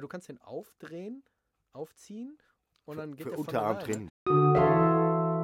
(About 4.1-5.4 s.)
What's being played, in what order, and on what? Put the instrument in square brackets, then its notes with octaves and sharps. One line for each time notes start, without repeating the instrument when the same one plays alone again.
[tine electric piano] D3 D#6 [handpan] F#4
[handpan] E3 A4 C#5 [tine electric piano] E5 F5 C6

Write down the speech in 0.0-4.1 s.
du kannst den aufdrehen, aufziehen. Und dann geht Für alleine. Unterarmtraining.